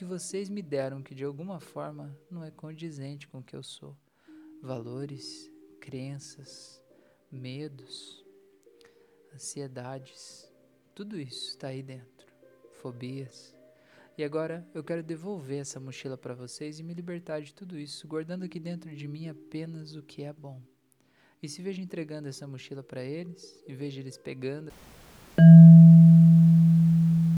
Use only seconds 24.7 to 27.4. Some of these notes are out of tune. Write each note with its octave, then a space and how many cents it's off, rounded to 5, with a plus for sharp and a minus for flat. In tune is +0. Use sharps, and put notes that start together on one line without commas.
E3 +5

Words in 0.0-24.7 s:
que vocês me deram que de alguma forma não é condizente com o que eu sou. Valores, crenças, medos, ansiedades, tudo isso está aí dentro. Fobias. E agora eu quero devolver essa mochila para vocês e me libertar de tudo isso, guardando aqui dentro de mim apenas o que é bom. E se vejo entregando essa mochila para eles, e vejo eles pegando